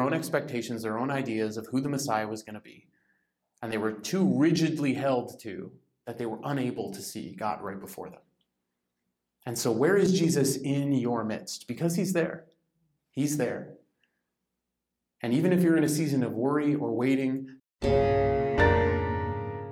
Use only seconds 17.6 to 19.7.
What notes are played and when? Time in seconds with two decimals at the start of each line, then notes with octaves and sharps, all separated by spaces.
17.82 B1 G2 A#2 C#3 A5
18.58 F2 G#2 D4 A#4 A6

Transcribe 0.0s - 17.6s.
own expectations, their own ideas of who the Messiah was going to be. And they were too rigidly held to that they were unable to see God right before them. And so, where is Jesus in your midst? Because he's there. He's there. And even if you're in a season of worry or waiting,